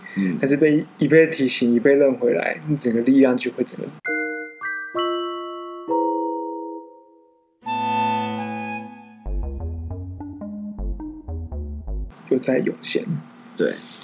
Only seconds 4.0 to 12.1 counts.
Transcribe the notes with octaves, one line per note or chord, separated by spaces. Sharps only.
D#4 A#4 F5 F#6 C7
D6 G6 B6
F4 D#5 C#6 E6 B6 F#7
E4 G#4 B4 C5 A#5
A2 B3 A5
G#5
G1
C#2
E2
F#2
D4
G#3
G1
D#4
E2
D2
G#1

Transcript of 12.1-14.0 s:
又在涌现。对，